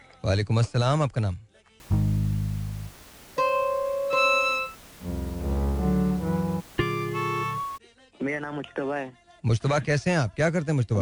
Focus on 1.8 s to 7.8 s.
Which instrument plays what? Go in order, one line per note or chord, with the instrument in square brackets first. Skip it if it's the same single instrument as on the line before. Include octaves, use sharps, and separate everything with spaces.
[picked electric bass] G#1 G#2 D#3
[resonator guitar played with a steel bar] C5 [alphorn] C#5
[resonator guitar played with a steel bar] C5 [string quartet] E6
[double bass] C2 F2
C#2
D3 F#3
F#2 E3
[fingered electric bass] A#2 D3 F#3 [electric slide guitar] F4 G#4 [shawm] D6
[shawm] A4 [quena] C#6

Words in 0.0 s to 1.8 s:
वालेकुम। अस्सलाम आपका नाम?